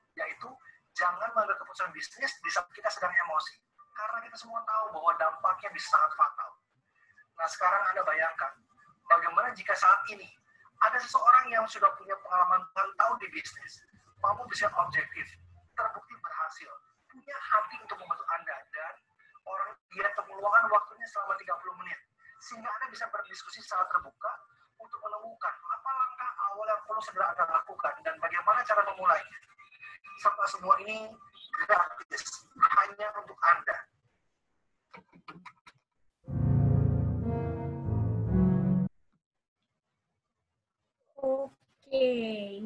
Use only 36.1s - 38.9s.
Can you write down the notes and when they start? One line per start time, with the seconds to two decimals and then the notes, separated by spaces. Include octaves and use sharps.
36.26 B1 E2 A2 C#3 F3
37.22 F2 C#3 E3 A#3
37.84 A1 F2
38.25 C#2 E3 F#3